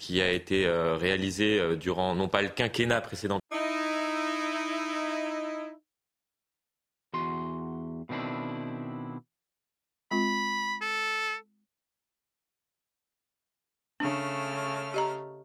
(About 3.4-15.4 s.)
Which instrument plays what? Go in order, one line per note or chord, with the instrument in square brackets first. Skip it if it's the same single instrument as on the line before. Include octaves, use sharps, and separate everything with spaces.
[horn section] D#4 E4
[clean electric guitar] E2 F#4 C6
B2 D#3 C4 D4 E4
[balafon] G#3 C4 F4 [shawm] B5
[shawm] A4
[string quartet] C#3 A3 F6 [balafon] D4
[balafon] G4 D#5 A#5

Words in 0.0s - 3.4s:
qui a été euh, réalisé euh, durant, non pas le quinquennat précédent,